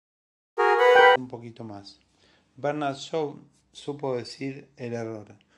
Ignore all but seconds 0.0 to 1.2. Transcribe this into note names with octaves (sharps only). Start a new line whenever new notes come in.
F#4 G#4 A#4
B4 F#5 B5
A#4 G5